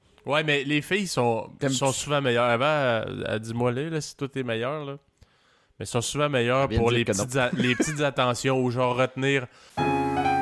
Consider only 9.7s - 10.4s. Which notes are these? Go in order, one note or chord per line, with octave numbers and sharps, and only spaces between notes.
F2 C#3 F3 G#5
F#5
G5